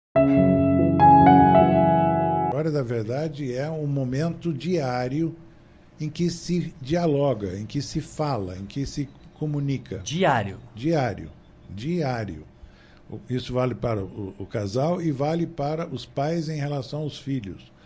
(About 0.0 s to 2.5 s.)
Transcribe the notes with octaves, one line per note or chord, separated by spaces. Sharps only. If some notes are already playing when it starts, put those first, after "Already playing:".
C#3 E5
F#2
F#2
E3
C#3 G#5
F#2
F#5
F#2
E5
E3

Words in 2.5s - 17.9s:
A hora da verdade é um momento diário em que se dialoga, em que se fala, em que se comunica. Diário. Diário. Diário. Isso vale para o, o, casal e vale para os pais em relação aos filhos.